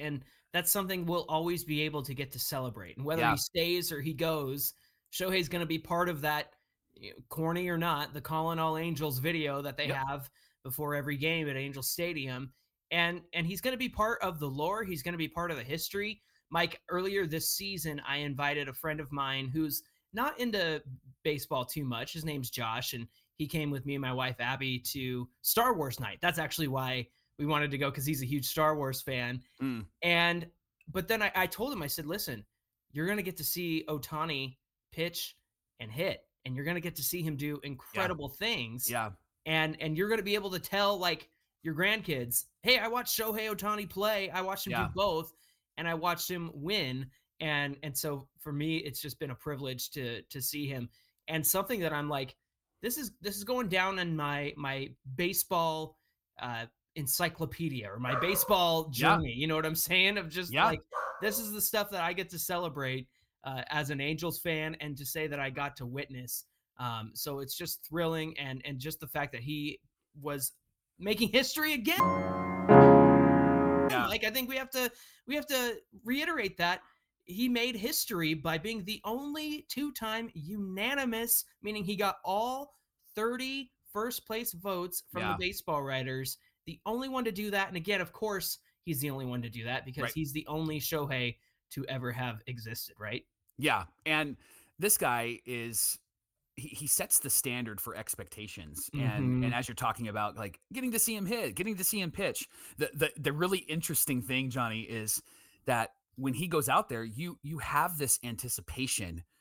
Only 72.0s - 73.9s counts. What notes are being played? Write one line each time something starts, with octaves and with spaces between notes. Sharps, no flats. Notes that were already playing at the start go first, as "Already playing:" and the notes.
Already playing: F#2 F3 C6
E2 C#3 F3 G#3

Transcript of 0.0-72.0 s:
And that's something we'll always be able to get to celebrate. And whether yeah. he stays or he goes, Shohei's going to be part of that, you know, corny or not, the Calling All Angels video that they yep. have before every game at Angel Stadium. and and he's going to be part of the lore. He's going to be part of the history. Mike, earlier this season, I invited a friend of mine who's not into baseball too much. His name's Josh, and he came with me and my wife Abby to Star Wars night. That's actually why we wanted to go because he's a huge Star Wars fan. Mm. And but then I, I told him, I said, listen, you're gonna get to see Ohtani pitch and hit, and you're gonna get to see him do incredible yeah. things. Yeah. And and you're gonna be able to tell like your grandkids, hey, I watched Shohei Ohtani play. I watched him yeah. do both, and I watched him win. And and so for me, it's just been a privilege to to see him. And something that I'm like, this is this is going down in my my baseball uh encyclopedia or my baseball journey. Yeah. You know what I'm saying? Of just yeah. like this is the stuff that I get to celebrate uh, as an Angels fan and to say that I got to witness. Um, so it's just thrilling and and just the fact that he was making history again.